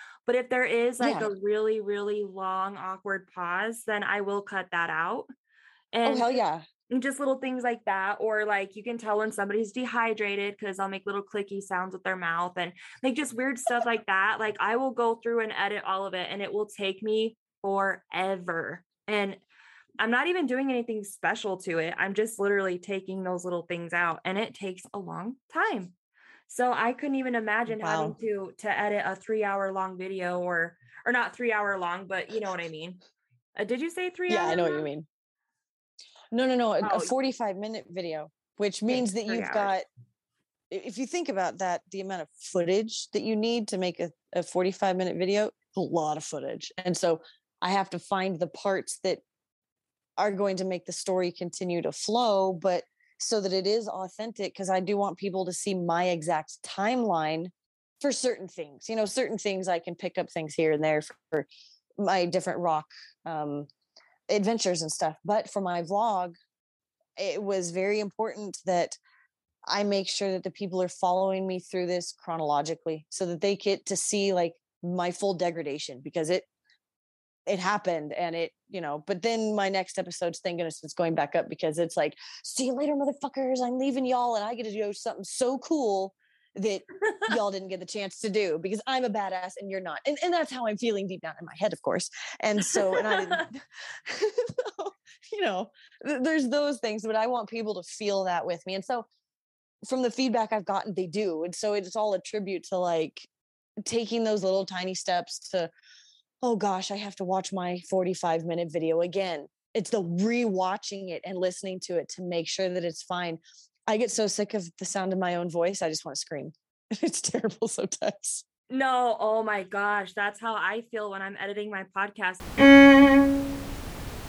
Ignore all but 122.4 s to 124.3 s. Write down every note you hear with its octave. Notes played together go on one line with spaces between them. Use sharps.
C#4